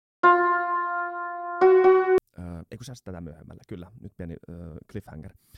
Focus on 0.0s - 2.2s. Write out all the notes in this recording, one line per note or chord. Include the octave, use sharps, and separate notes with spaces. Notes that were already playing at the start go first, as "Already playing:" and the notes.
F4
F#4
F#4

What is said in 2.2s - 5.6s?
Öö, ei kun säästä tätä myöhemmällä, kyllä, nyt pieni öö, cliffhanger.